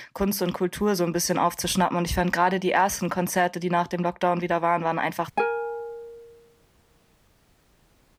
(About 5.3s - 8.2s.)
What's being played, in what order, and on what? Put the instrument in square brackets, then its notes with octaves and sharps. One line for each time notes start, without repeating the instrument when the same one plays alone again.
[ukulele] A#4 G#5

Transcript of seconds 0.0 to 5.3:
Kunst und Kultur so ein bisschen aufzuschnappen. Und ich fand gerade die ersten Konzerte, die nach dem Lockdown wieder waren, waren einfach